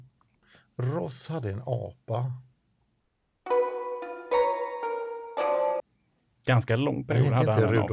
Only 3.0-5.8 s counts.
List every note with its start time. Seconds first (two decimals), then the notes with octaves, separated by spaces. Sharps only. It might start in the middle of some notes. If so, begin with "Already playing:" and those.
3.46 F#4 B4
4.02 F4
4.31 B4 C#5 A#5
4.83 A#4
5.37 F3 F#3 D5 A5